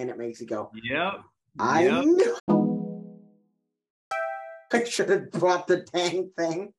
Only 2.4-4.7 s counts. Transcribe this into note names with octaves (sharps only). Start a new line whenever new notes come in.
E3 F3 G#3 B3 D#4
E5 G5